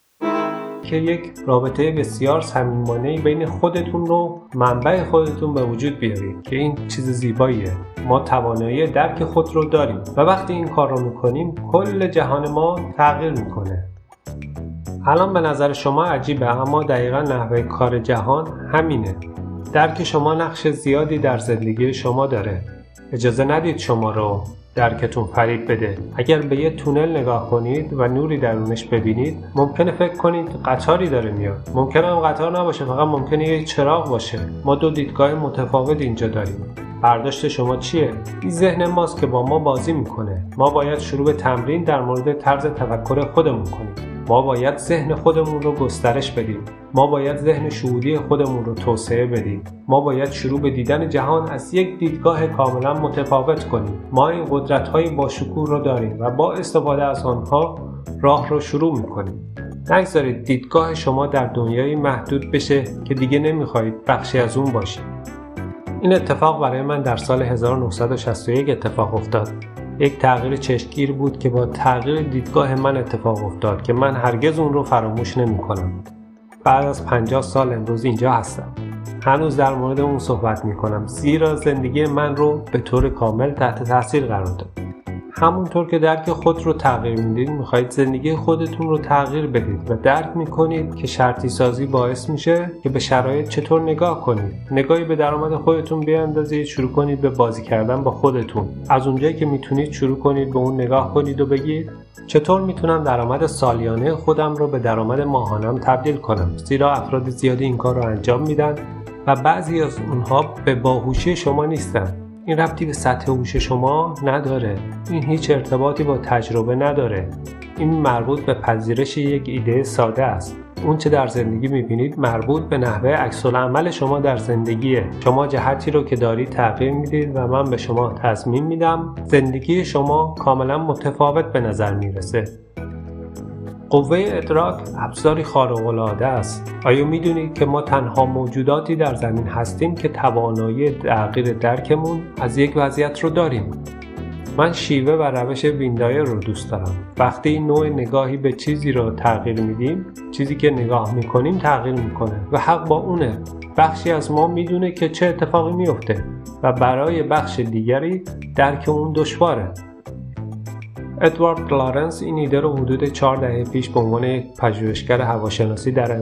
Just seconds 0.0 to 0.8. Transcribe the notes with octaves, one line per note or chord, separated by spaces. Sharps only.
D#3 G#3 C4 E4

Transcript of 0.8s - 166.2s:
که یک رابطه بسیار صمیمانه بین خودتون و منبع خودتون به وجود بیارید که این چیز زیباییه. ما توانایی درک خود رو داریم و وقتی این کار رو می‌کنیم کل جهان ما تغییر می‌کنه. الان به نظر شما عجیبه اما دقیقا نحوه کار جهان همینه. درک شما نقش زیادی در زندگی شما داره. اجازه ندید شما رو درکتون فریب بده. اگر به یه تونل نگاه کنید و نوری درونش ببینید ممکنه فکر کنید قطاری داره میاد. ممکنه هم قطار نباشه فقط ممکنه یه چراغ باشه. ما دو دیدگاه متفاوت اینجا داریم. برداشت شما چیه؟ این ذهن ماست که با ما بازی می‌کنه. ما باید شروع به تمرین در مورد طرز تفکر خودمون کنیم. ما باید ذهن خودمون رو گسترش بدیم. ما باید ذهن شهودی خودمون رو توسعه بدیم. ما باید شروع به دیدن جهان از یک دیدگاه کاملا متفاوت کنیم. ما این قدرت های با شکوه رو داریم و با استفاده از آنها راه رو شروع می‌کنیم. نگذارید دیدگاه شما در دنیایی محدود بشه که دیگه نمی‌خواهید بخشی از اون باشید. این اتفاق برای من در سال 1961 اتفاق افتاد. یک تغییر چشمگیر بود که با تغییر دیدگاه من اتفاق افتاد که من هرگز اون رو فراموش نمی کنم. بعد از 50 سال امروز اینجا هستم. هنوز در مورد اون صحبت می کنم زیرا زندگی من رو به طور کامل تحت تاثیر قرار داد. همونطور که درک خود رو تغییر می‌دید می‌خواهید زندگی خودتون رو تغییر بدید و درک می‌کنید که شرطی سازی باعث میشه که به شرایط چطور نگاه کنید. نگاهی به درآمد خودتون بیاندازید شروع کنید به بازی کردن با خودتون. از اونجایی که می‌تونید شروع کنید به اون نگاه کنید و بگید چطور می‌تونم درآمد سالیانه خودم رو به درآمد ماهانم تبدیل کنم؟ زیرا افراد زیادی این کار رو انجام میدن و بعضی از اونها به باهوشی شما نیستن. این ربطی به سطح هوش شما نداره. این هیچ ارتباطی با تجربه نداره. این مربوط به پذیرش یک ایده ساده است. اون چه در زندگی می‌بینید مربوط به نحوه عکس عمل شما در زندگیه. شما جهتی رو که دارید تغییر می‌دید و من به شما تصمیم میدم زندگی شما کاملا متفاوت به نظر می‌رسه. قوه ادراک ابزاری خارق‌العاده است. آیا می‌دونید که ما تنها موجوداتی در زمین هستیم که توانایی تغییر درکمون از یک وضعیت رو داریم؟ من شیوه و روش ویندایر رو دوست دارم. وقتی نوع نگاهی به چیزی رو تغییر میدیم چیزی که نگاه می‌کنیم تغییر می‌کنه و حق با اونه. بخشی از ما می‌دونه که چه اتفاقی میفته و برای بخش دیگری درک اون دشواره. ادوارد لارنس این ایده رو حدود چهار دهه پیش به عنوان یک پژوهشگر هواشناسی در